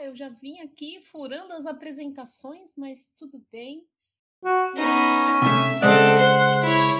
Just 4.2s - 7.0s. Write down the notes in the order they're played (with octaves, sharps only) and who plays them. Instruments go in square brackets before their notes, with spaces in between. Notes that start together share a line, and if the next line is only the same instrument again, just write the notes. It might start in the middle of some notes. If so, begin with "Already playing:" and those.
[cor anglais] F#4
[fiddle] B3 D#4 [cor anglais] C#4
[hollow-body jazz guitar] C3 A3 [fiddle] E5
[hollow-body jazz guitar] C#3 G#3 D5 [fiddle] C4 A4 [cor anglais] F#5
[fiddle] C5
E4 C#5